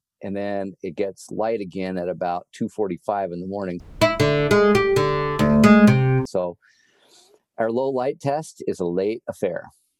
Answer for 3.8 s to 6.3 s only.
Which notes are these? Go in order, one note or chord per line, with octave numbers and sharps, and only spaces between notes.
E4
D3
G#3
G4
D3
D2
G#3
C3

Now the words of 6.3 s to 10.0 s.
So our low light test is a late affair.